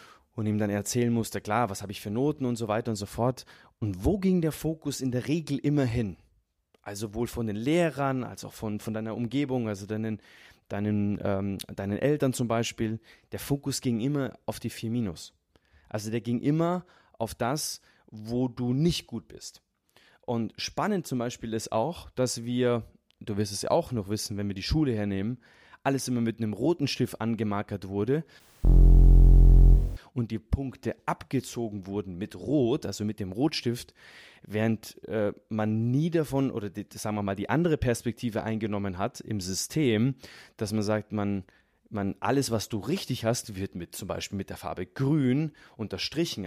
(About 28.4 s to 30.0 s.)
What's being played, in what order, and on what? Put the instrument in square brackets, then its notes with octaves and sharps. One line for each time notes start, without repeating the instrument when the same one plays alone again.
[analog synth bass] F1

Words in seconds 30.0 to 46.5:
und die Punkte abgezogen wurden mit Rot, also mit dem Rotstift, während äh, man nie davon oder die, sagen wir mal die andere Perspektive eingenommen hat im System, dass man sagt, man man alles, was du richtig hast, wird mit zum Beispiel mit der Farbe Grün unterstrichen.